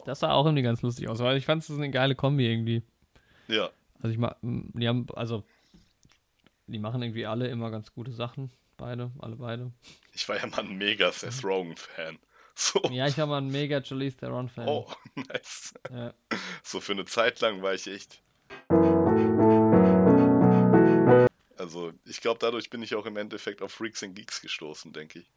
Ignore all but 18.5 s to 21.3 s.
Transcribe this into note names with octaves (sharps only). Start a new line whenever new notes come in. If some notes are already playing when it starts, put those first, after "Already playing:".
F#2 E3 B3 E4
A2 A3 F#4 A4
A2 A3 E4 A4
F#2 F#3 B3 E4
B2 A3 C#4
B2 F#3 A3
E3 A3 F#4
B2 B3 F#4 B4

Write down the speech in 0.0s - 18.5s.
Das sah auch irgendwie ganz lustig aus, weil ich fand es ist eine geile Kombi irgendwie. Ja, Also ich mag, die haben, also die machen irgendwie alle immer ganz gute Sachen, beide, alle beide. ich war ja mal ein mega Seth Rogen-Fan. So. Ja, ich war mal ein mega Charlize Theron-Fan. Oh, nice. Ja. So für eine Zeit lang war ich echt.